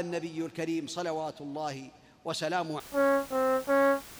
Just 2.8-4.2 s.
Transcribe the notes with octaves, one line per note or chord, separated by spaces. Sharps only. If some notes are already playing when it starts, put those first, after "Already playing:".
C#4
C4
C#4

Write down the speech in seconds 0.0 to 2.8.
النبي الكريم صلوات الله وسلامه